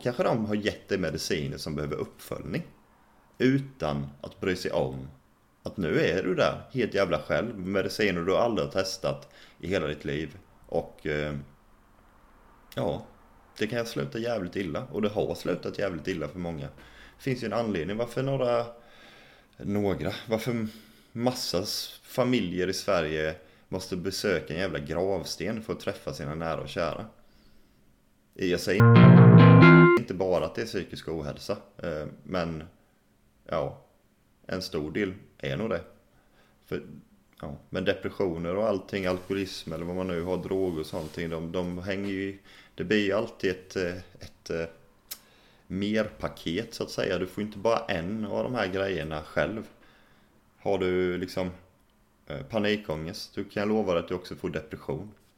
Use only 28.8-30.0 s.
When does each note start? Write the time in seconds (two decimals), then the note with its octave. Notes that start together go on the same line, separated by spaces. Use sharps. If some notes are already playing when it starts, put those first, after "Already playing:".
Already playing: A#2
28.96 F3
29.03 C3
29.17 A#2
29.33 E3
29.39 C4
29.61 E3 F4